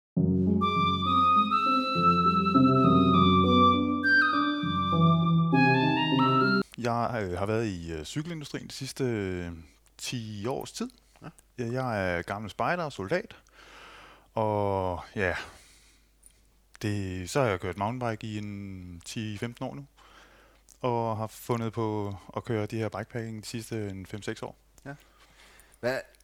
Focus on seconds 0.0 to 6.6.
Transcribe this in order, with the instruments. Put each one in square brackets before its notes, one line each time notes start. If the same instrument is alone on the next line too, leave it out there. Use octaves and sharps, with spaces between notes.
[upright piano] F#2
G#3
[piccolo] D6
[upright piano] F#2
[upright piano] C4 [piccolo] D#6
[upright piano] G#3
[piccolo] E6
[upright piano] C4
F2
G3
C3
[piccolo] E6
[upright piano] F#2 [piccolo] D#6
[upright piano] F#2 [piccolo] D6
[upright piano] B3 [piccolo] D6
[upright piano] D4
[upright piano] D4 [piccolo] G6
[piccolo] D#6
[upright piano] D4 [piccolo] D6
[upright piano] F#2
E3
E3
[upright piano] C3 [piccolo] G#5
[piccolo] A5
[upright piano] D#3
[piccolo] A#5
[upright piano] C3
[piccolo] E6
[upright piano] G3 [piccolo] F6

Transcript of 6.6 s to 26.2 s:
Jeg øh, har været i øh, cykelindustrien de sidste øh, 10 års tid. Ja. Jeg er gammel spejder og soldat. Og ja, det, så har jeg kørt mountainbike i en 10-15 år nu. Og har fundet på at køre de her bikepacking de sidste 5-6 år. Ja. Hvad,